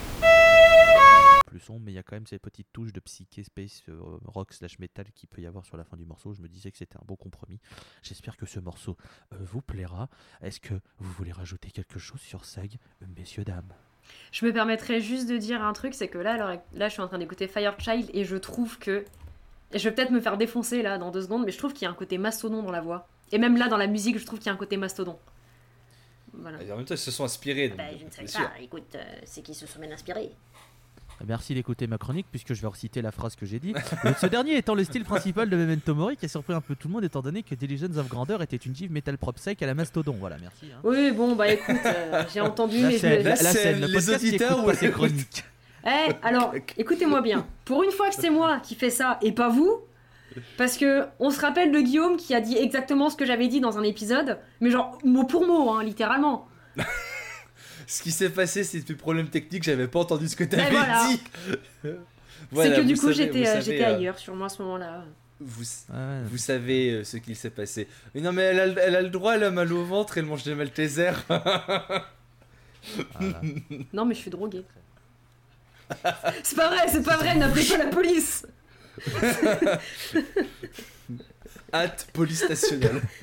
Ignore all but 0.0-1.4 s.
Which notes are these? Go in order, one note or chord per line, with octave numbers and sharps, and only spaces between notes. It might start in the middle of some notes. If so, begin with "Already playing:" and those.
E5
C#5